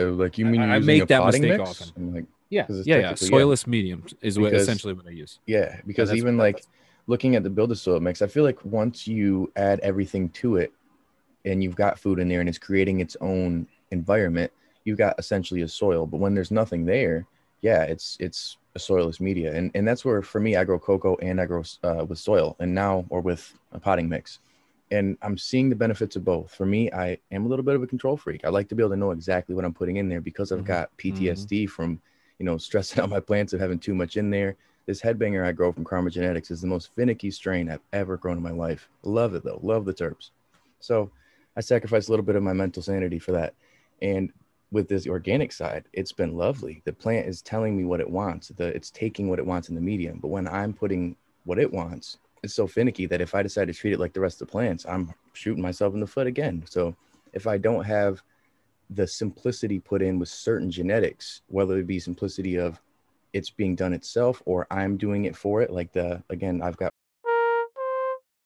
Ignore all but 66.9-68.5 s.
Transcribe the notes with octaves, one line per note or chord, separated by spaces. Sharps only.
A#4
C5